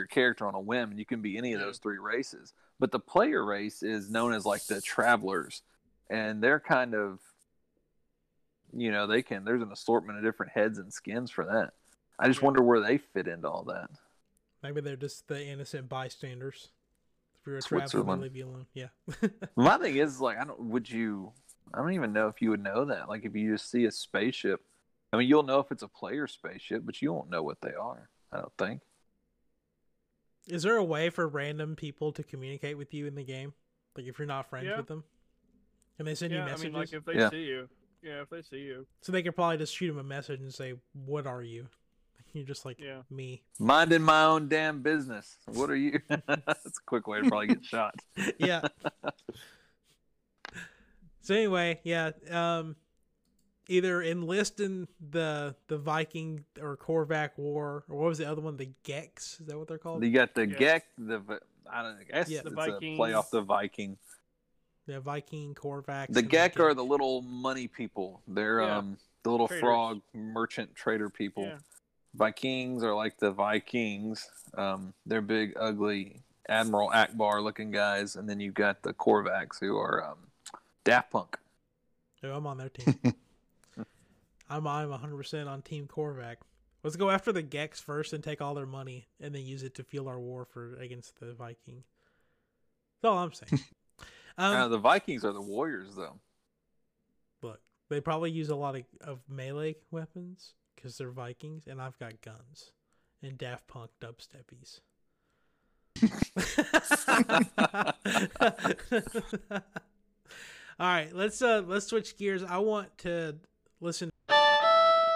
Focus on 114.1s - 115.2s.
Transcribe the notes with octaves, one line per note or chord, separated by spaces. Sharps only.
D5 A5
E5